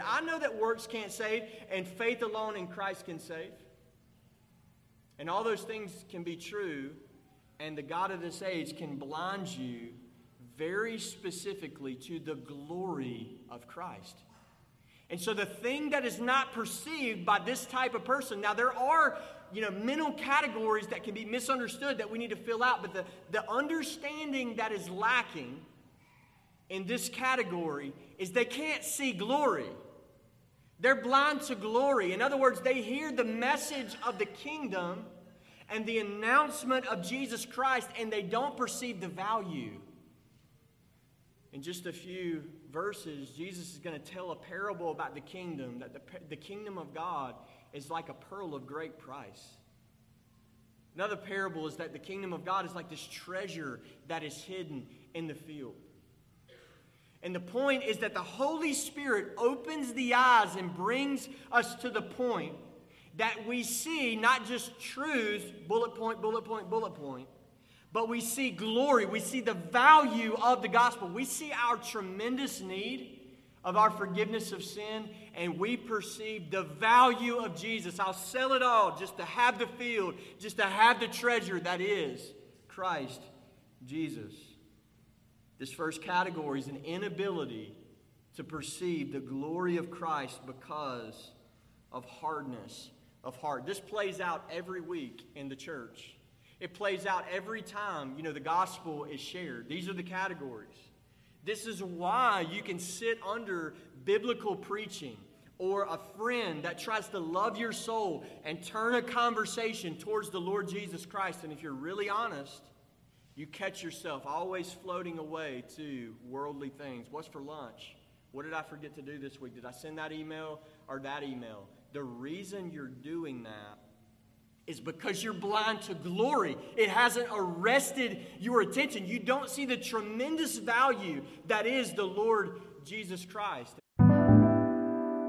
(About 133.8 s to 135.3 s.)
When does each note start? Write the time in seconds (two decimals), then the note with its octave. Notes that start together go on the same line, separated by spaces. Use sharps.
133.99 A2 E3 G3 B3
134.09 D4
134.18 E4
134.28 A2 A3 D4 G4
134.42 E4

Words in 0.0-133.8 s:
I know that works can't save and faith alone in Christ can save. And all those things can be true, and the God of this age can blind you very specifically to the glory of Christ. And so the thing that is not perceived by this type of person, now there are, you know, mental categories that can be misunderstood that we need to fill out, but the, the understanding that is lacking in this category is they can't see glory. They're blind to glory. In other words, they hear the message of the kingdom and the announcement of Jesus Christ and they don't perceive the value in just a few verses, Jesus is going to tell a parable about the kingdom, that the, the kingdom of God is like a pearl of great price. Another parable is that the kingdom of God is like this treasure that is hidden in the field. And the point is that the Holy Spirit opens the eyes and brings us to the point that we see not just truths, bullet point, bullet point, bullet point, but we see glory. We see the value of the gospel. We see our tremendous need of our forgiveness of sin, and we perceive the value of Jesus. I'll sell it all just to have the field, just to have the treasure that is Christ Jesus. This first category is an inability to perceive the glory of Christ because of hardness of heart. This plays out every week in the church. It plays out every time, you know, the gospel is shared. These are the categories. This is why you can sit under biblical preaching or a friend that tries to love your soul and turn a conversation towards the Lord Jesus Christ. And if you're really honest, you catch yourself always floating away to worldly things. What's for lunch? What did I forget to do this week? Did I send that email or that email? The reason you're doing that is because you're blind to glory. It hasn't arrested your attention. You don't see the tremendous value that is the Lord Jesus Christ.